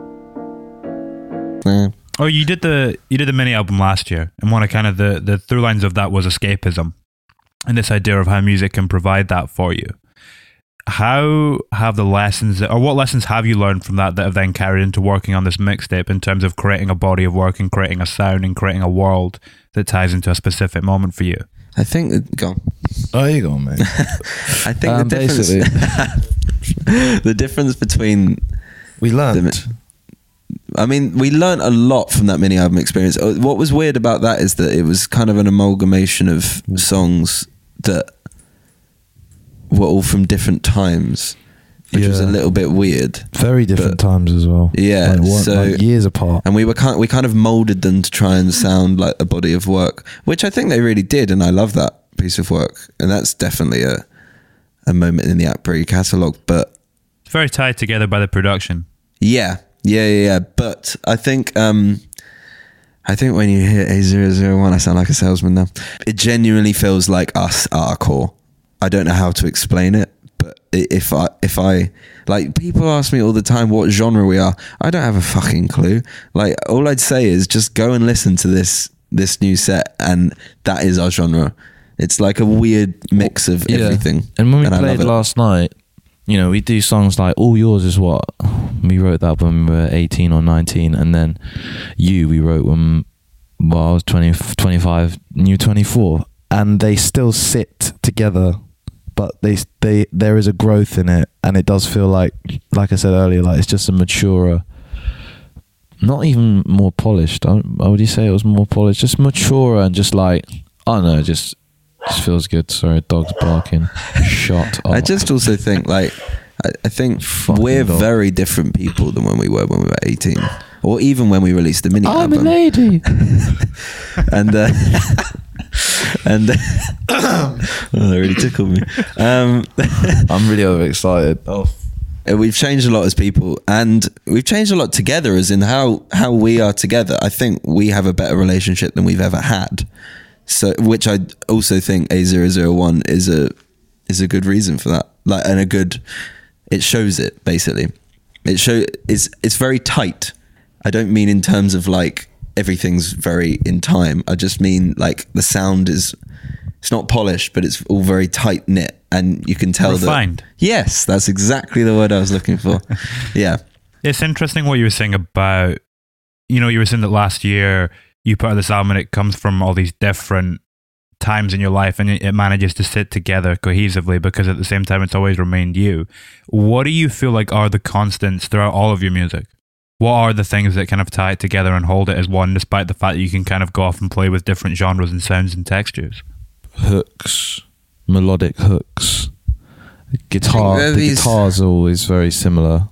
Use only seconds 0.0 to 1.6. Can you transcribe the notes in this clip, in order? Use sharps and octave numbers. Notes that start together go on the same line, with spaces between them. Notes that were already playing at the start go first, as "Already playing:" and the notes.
Already playing: E3 A#3 D4 A#4
E3 A#3 D4 A#4
E3 A#3 C#4 E4
E3 A#3 C#4 E4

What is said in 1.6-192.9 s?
Yeah. Oh, you did the you did the mini album last year, and one of kind of the the through lines of that was escapism, and this idea of how music can provide that for you. How have the lessons, or what lessons have you learned from that that have then carried into working on this mixtape in terms of creating a body of work and creating a sound and creating a world that ties into a specific moment for you? I think that, go on. Oh, you go, man. I think Um, the difference the difference between we learned. The- I mean, we learnt a lot from that mini album experience. Uh, What was weird about that is that it was kind of an amalgamation of songs that were all from different times, which was a little bit weird. Very different But- times as well. Yeah, like, one- so- like years apart. And we were kind we kind of molded them to try and sound like a body of work, which I think they really did, and I love that piece of work. And that's definitely a a moment in the Apre catalog. But It's very tied together by the production. Yeah, yeah, yeah, yeah. But I think um I think when you hear A001, I sound like a salesman now. It genuinely feels like us at our core. I don't know how to explain it, but if I if I like people ask me all the time what genre we are, I don't have a fucking clue. Like all I'd say is just go and listen to this this new set and that is our genre. It's like a weird mix of everything. And when we I love played it. last night, you know, we do songs like All Yours is what we wrote that when we were 18 or 19. And then You, we wrote when well, I was 20, 25, and you 24. And they still sit together, but they, they, there is a growth in it. And it does feel like, like I said earlier, like it's just a maturer, not even more polished. I, how would you say it was more polished? Just maturer and just like, I don't know, just just feels good. Sorry, dog's barking. Shut up. I just also think like I, I think Fucking we're dog. very different people than when we were when we were eighteen, or even when we released the mini I'm a lady. and uh, and oh, that really tickled me. Um, I'm really overexcited. Oh, we've changed a lot as people, and we've changed a lot together, as in how how we are together. I think we have a better relationship than we've ever had. So, which I also think A001 is a is a good reason for that. Like, and a good, it shows it basically. It show it's it's very tight. I don't mean in terms of like everything's very in time. I just mean like the sound is it's not polished, but it's all very tight knit, and you can tell Refined. that. Yes, that's exactly the word I was looking for. yeah, It's interesting what you were saying about, you know, you were saying that last year you put out this album and it comes from all these different times in your life and it it manages to sit together cohesively because at the same time it's always remained you. What do you feel like are the constants throughout all of your music? What are the things that kind of tie it together and hold it as one despite the fact that you can kind of go off and play with different genres and sounds and textures? hooks, melodic hooks. Guitar. The these- guitars are always very similar.